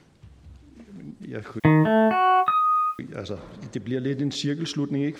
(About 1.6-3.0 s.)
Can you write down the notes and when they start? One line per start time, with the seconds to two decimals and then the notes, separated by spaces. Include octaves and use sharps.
1.65 D#3
1.85 A3
2.11 F#4
2.48 D#6